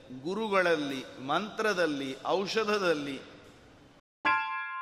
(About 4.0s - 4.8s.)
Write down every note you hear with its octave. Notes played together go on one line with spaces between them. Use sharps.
A5 C6 F6 G#6 D7 E7